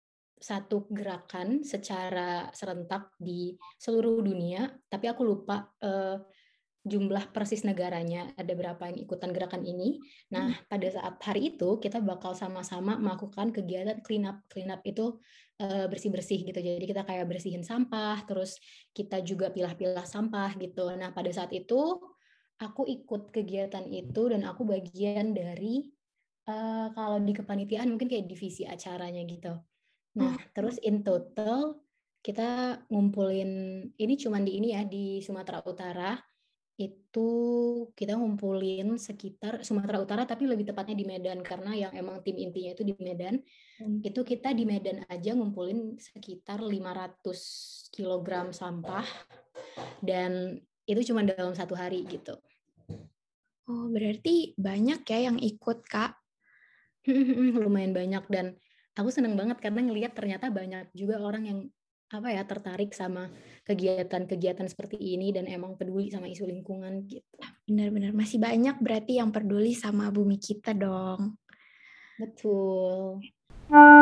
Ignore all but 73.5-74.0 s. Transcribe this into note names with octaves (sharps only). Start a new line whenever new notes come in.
D4